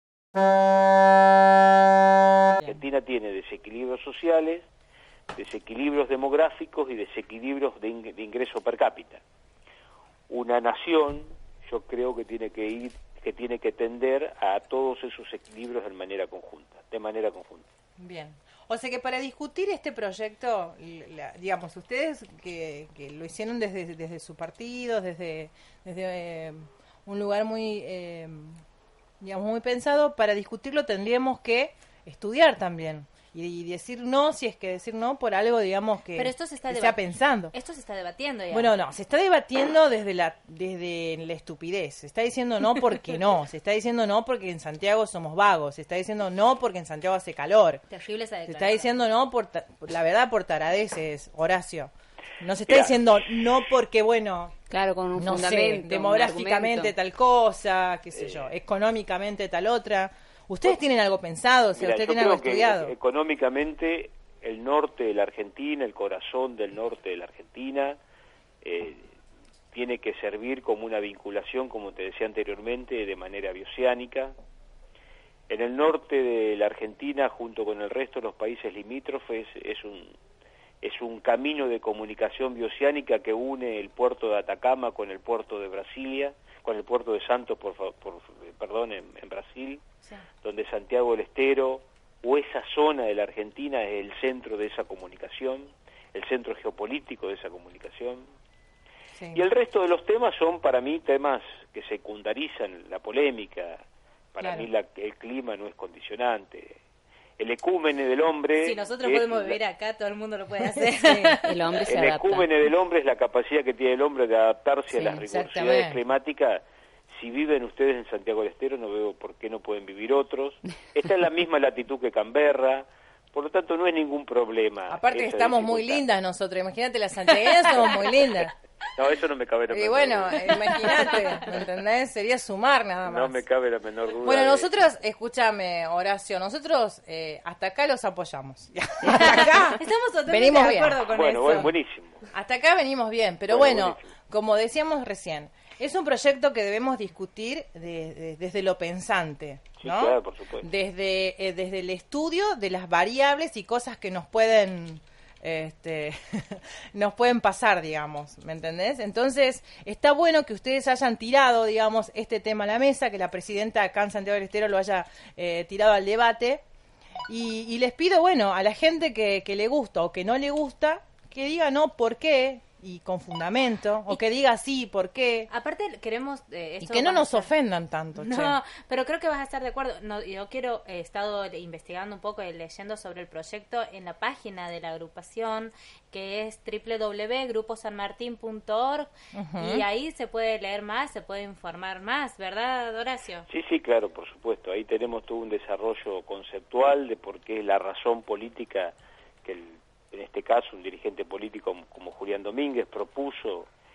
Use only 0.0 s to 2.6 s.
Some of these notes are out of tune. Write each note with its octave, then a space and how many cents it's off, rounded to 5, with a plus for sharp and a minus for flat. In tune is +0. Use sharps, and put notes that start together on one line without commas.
G3 -25